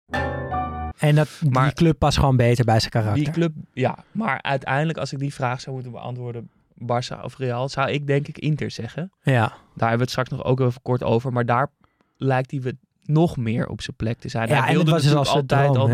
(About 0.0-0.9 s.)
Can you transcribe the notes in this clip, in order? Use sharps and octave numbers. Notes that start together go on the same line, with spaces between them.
E2 C3 G3 C4 C#4 A6
D#2 F#5 D6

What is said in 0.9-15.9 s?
En dat, die club past gewoon beter bij zijn karakter. Die club, ja. Maar uiteindelijk, als ik die vraag zou moeten beantwoorden, Barça of Real, zou ik denk ik Inter zeggen. Ja, Daar hebben we het straks nog ook even kort over. Maar daar lijkt hij nog meer op zijn plek te zijn. Ja, hij wilde was dus altijd droom, al ja.